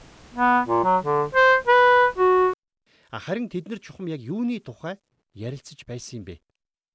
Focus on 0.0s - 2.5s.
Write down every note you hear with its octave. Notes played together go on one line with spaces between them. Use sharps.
B3
A#2
F#3
D3
C5
B4
F#4